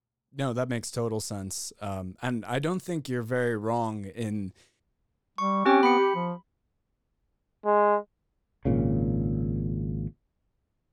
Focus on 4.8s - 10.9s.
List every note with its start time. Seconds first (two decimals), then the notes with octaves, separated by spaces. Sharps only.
5.38 G3 C#6
5.66 C4 C#4 G4 G5
5.83 B3 B5 C#7
5.98 G4
6.15 F3
7.66 G#3
8.65 G#1 A#2 C#3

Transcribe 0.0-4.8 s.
No, that makes total sense. Um, and I don't think you're very wrong in